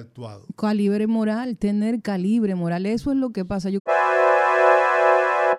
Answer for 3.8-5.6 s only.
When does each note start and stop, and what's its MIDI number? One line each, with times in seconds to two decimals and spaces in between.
3.88 5.52 66
3.88 5.52 71
3.88 5.52 72
3.88 5.52 74
3.88 5.52 76
3.88 5.52 80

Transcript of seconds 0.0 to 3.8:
actuado. Calibre moral, tener calibre moral, eso es lo que pasa. Yo